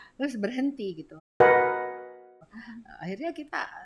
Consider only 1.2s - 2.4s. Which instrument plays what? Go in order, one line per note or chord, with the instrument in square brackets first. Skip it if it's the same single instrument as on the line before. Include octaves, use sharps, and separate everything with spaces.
[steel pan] F#4 A#4 B4 D#5 F#5 G#5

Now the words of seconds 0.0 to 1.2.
Terus berhenti gitu.